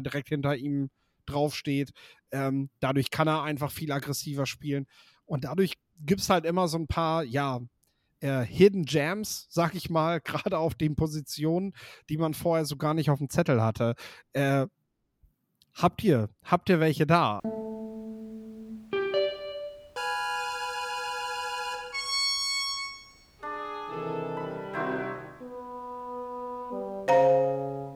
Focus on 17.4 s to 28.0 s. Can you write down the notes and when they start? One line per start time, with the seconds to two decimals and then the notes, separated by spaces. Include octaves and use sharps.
17.44 A3
18.93 G4
19.14 D5
19.96 B4 G#5 F6
21.94 C#6
23.43 D4 G#4
23.90 C3 D#3 E3 A4
24.37 G3 B5
24.74 C3 D#3 C4 D#4 E4 F#4
25.42 B3
26.73 G3
27.08 C#3 C5 F5 A#5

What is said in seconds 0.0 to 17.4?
direkt hinter ihm draufsteht. Ähm, dadurch kann er einfach viel aggressiver spielen. Und dadurch gibt es halt immer so ein paar, ja, äh, Hidden Jams, sag ich mal, gerade auf den Positionen, die man vorher so gar nicht auf dem Zettel hatte. Äh, Habt ihr, habt ihr welche da?